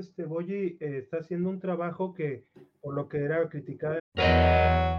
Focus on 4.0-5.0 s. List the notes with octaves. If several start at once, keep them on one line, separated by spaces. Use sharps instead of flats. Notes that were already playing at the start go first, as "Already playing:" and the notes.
E2 F#3 A#4 B4 D#5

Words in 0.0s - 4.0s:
este Boyi eh, está haciendo un trabajo que, por lo que era criticada